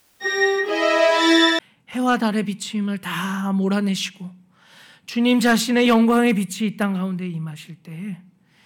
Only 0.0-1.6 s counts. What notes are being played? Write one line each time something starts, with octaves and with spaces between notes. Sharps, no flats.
G4 A#6
E4 G#4 D#5 E5
A6 A#6